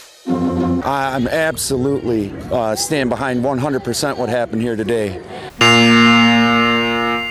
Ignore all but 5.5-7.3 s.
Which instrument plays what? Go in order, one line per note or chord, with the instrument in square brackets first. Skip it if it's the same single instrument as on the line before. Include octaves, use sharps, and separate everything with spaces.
[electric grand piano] A#2 [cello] A#3 [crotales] C7 F7